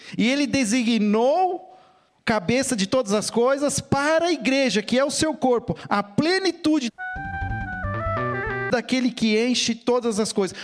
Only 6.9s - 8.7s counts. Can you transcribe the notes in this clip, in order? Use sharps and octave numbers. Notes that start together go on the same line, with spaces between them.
F#5
D3 G5
F#2
E2 G5
F#2
A2 G5
G2
F#5
F#2
G2 D5
A2
E5
G2
B2 D5
G4
A2 A4
B2 G4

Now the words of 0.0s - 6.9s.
e Ele designou cabeça de todas as coisas para a igreja, que é o seu corpo, a plenitude